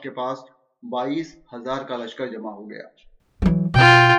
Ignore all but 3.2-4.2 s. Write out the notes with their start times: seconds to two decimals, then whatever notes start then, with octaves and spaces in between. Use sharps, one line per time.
3.42 E3 F#3
3.74 B2 F4 G5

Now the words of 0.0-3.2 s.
کے پاس بائیس ہزار کا لشکر جمع ہو گیا۔